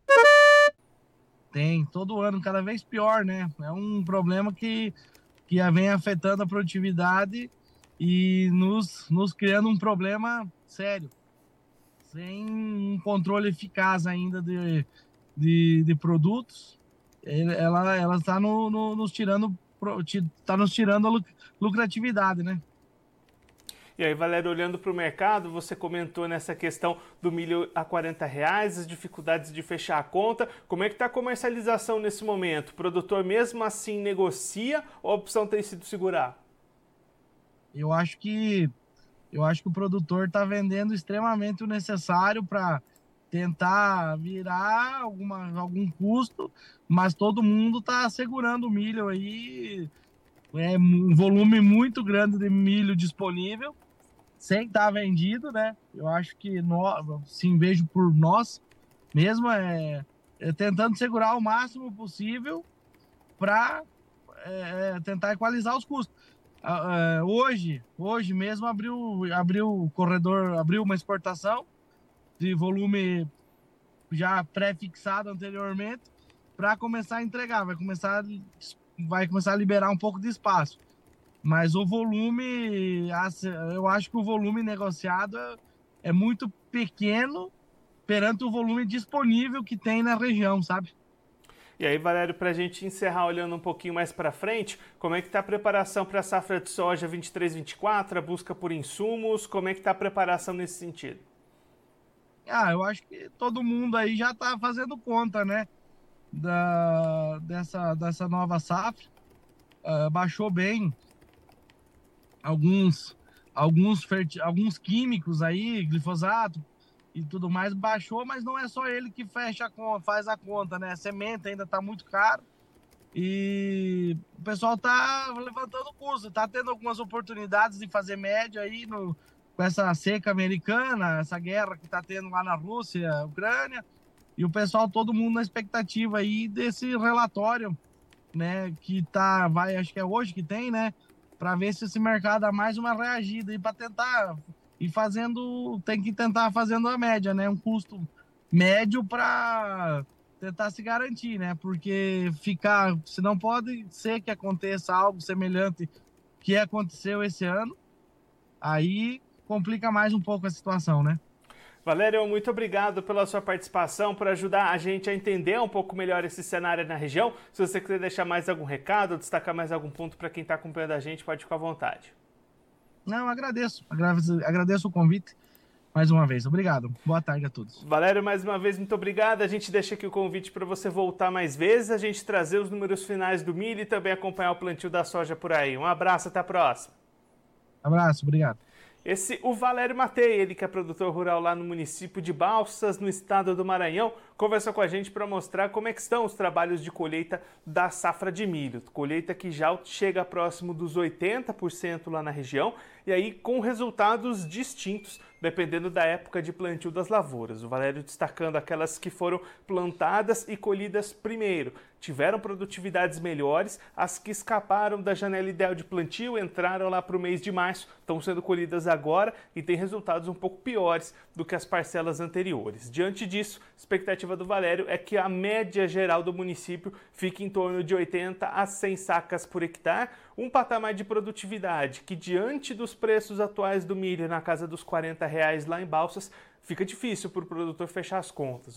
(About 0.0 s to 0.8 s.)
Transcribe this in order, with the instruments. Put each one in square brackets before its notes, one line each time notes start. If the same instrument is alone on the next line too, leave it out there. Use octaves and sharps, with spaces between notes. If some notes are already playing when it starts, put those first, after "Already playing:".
[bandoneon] C#5
A#4
D5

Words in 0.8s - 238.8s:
Tem, todo ano, cada vez pior, né? É um problema que, que vem afetando a produtividade e nos, nos criando um problema sério, sem um controle eficaz ainda de, de, de produtos ela ela está no, no, nos tirando está nos tirando a lucratividade, né? E aí, Valério, olhando para o mercado, você comentou nessa questão do milho a 40 reais, as dificuldades de fechar a conta. Como é que está a comercialização nesse momento? O produtor mesmo assim negocia ou a opção tem sido segurar? Eu acho que eu acho que o produtor está vendendo extremamente o necessário para tentar virar alguma, algum custo, mas todo mundo está segurando o milho aí, é um volume muito grande de milho disponível, sem estar tá vendido, né? Eu acho que nós, sim, vejo por nós mesmo, é, é tentando segurar o máximo possível para é, é, tentar equalizar os custos. Uh, hoje, hoje mesmo abriu, abriu o corredor, abriu uma exportação de volume já pré-fixado anteriormente para começar a entregar, vai começar vai começar a liberar um pouco de espaço. Mas o volume, eu acho que o volume negociado é muito pequeno perante o volume disponível que tem na região, sabe? E aí, Valério, para a gente encerrar olhando um pouquinho mais para frente, como é que está a preparação para a safra de soja 23-24, a busca por insumos, como é que está a preparação nesse sentido? Ah, eu acho que todo mundo aí já está fazendo conta, né? Da, dessa, dessa nova safra. Uh, baixou bem alguns, alguns, alguns químicos aí, glifosato e tudo mais, baixou, mas não é só ele que fecha a, faz a conta, né? A semente ainda está muito caro. E o pessoal tá levantando o custo, tá tendo algumas oportunidades de fazer média aí no, com essa seca americana, essa guerra que está tendo lá na Rússia, Ucrânia, e o pessoal, todo mundo na expectativa aí desse relatório né? Que tá, vai, acho que é hoje que tem, né? Para ver se esse mercado dá mais uma reagida e para tentar e fazendo, tem que tentar fazendo a média, né? Um custo médio para tentar se garantir, né? Porque ficar, se não pode ser que aconteça algo semelhante que aconteceu esse ano, aí complica mais um pouco a situação, né? Valério, muito obrigado pela sua participação, por ajudar a gente a entender um pouco melhor esse cenário na região. Se você quiser deixar mais algum recado, destacar mais algum ponto para quem está acompanhando a gente, pode ficar à vontade. Não, agradeço. Agradeço, agradeço o convite mais uma vez. Obrigado. Boa tarde a todos. Valério, mais uma vez, muito obrigado. A gente deixa aqui o convite para você voltar mais vezes, a gente trazer os números finais do milho e também acompanhar o plantio da soja por aí. Um abraço, até a próxima. Abraço, obrigado. Esse, o Valério Matei, ele que é produtor rural lá no município de Balsas, no estado do Maranhão, conversou com a gente para mostrar como é estão os trabalhos de colheita da safra de milho. Colheita que já chega próximo dos 80% lá na região e aí com resultados distintos dependendo da época de plantio das lavouras. O Valério destacando aquelas que foram plantadas e colhidas primeiro, tiveram produtividades melhores, as que escaparam da janela ideal de plantio, entraram lá para o mês de março, estão sendo colhidas agora e têm resultados um pouco piores do que as parcelas anteriores. Diante disso, a expectativa do Valério é que a média geral do município fique em torno de 80 a 100 sacas por hectare, um patamar de produtividade que diante dos preços atuais do milho na casa dos 40 reais lá em Balsas fica difícil para o produtor fechar as contas.